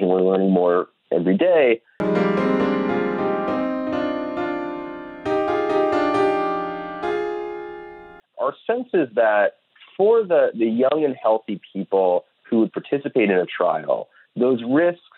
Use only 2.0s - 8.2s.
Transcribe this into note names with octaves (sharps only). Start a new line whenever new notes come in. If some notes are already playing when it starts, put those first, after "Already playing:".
Already playing: D#3 F3 G3 G#3
G3 A#3
G#3 C4
A#3 D4
F4 G#4
D#4 G4
C4 D#4
D#4
D4 F4
D4 F4
D#4 G4
F4 G#4
D#4 G4
D4 F4
D#4 G4
F4 G#4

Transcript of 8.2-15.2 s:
our sense is that for the, the young and healthy people who would participate in a trial, those risks,